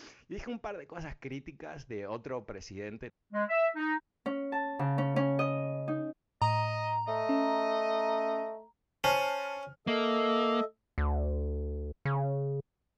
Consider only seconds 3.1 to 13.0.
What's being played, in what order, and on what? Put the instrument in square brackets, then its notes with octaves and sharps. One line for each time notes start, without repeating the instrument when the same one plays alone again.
[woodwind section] G#3
E5
D#4
[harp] C#4
A5
C#3
C#4
C#4
D#5
D#4
[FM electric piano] A2 [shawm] D#5 [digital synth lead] A#5
[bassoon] A3 [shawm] D#5
[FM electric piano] C#4
[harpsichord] C#4 [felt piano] C5 A5 F6
[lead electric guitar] A#3 [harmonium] A4 D#5 E5
[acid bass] D2
C#3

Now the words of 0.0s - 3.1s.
Y dije un par de cosas críticas de otro presidente,